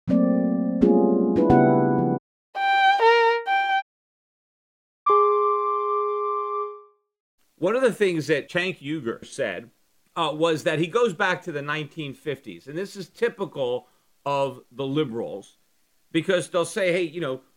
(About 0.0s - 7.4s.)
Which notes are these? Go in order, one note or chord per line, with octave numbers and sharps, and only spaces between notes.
F#3 A3 A#3 C4 D5
G3 A3 B3 C#4 F4 G#4
D4 E4 B4
C#3 B3 E4 G4 F#5
F3
G5
A#4
G5
G#4 C6 D6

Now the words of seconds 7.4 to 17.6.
one of the things that Cenk Uygur said uh, was that he goes back to the 1950s, and this is typical of the liberals because they'll say, hey, you know,